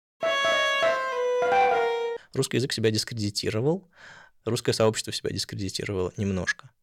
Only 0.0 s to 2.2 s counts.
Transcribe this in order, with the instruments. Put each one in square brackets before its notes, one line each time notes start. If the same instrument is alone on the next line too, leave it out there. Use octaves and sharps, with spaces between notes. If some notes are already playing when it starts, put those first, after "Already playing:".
[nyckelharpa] C#5 [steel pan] E5
[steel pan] E5
D#5
[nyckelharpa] C5 [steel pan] E5
[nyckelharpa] B4
[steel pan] F5
G5
F#5
[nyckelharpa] A#4 [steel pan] F5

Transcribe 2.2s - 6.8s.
русский язык себя дискредитировал, русское сообщество себя дискредитировало немножко.